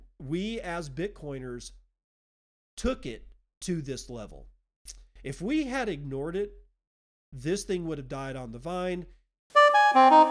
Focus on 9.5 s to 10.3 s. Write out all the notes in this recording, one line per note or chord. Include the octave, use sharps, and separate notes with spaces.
D5
G#5
C4
D#4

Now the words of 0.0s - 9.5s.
we as Bitcoiners took it to this level. If we had ignored it, this thing would have died on the vine.